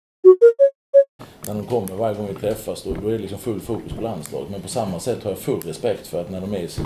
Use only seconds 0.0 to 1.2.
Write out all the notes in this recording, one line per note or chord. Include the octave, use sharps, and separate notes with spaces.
F#4
A#4
C#5
C#5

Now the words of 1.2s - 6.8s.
när de kommer varje gång vi träffas då, då är det liksom full fokus på landslaget. Men på samma sätt har jag full respekt för att när de är i sin